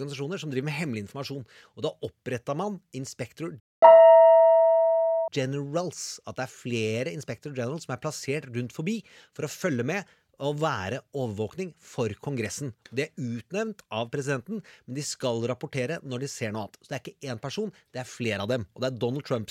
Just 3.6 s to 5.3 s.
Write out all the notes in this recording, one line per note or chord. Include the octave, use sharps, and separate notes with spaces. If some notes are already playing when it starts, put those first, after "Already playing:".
E5 A#5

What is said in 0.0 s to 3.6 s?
organisasjoner som driver med hemmelig informasjon. Og da oppretta man Inspector